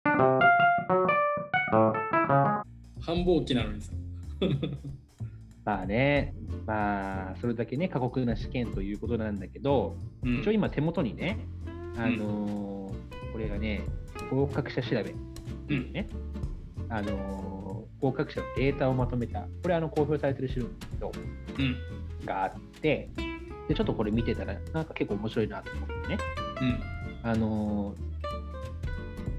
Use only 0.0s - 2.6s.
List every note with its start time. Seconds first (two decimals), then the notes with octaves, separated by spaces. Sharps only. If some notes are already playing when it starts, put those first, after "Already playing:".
0.06 D4
0.19 C3
0.41 F5
0.60 F5
0.90 F#3
1.09 D5
1.54 F#5
1.73 A2
1.94 A4
2.13 E4
2.29 C#3
2.45 G#3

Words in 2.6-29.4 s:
繁忙期なのにさ。まあね、まあ、それだけね、過酷な試験ということなんだけど、うん。一応今手元にね、あのーこれがね、合格者調べ。っていうね、あのー合格者のデータをまとめた、これあの公表されてる資料があって、で、ちょっとこれ見てたら、なんか結構面白いなと思ってね、あのー